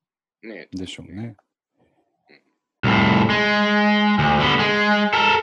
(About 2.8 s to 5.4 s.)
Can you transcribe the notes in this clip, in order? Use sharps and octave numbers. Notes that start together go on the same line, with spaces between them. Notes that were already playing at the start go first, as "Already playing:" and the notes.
C2 A2
G#3
D2
D3 B3
G#3
A4 A#4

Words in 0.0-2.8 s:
た。ね。でしょうねうん。